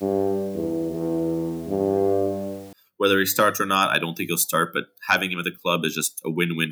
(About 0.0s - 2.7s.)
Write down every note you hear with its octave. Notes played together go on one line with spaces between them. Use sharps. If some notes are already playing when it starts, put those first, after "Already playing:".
Already playing: G2
E2
E2
G2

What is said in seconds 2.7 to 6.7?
whether he starts or not. I don't think he'll start, but having him at the club is just a win-win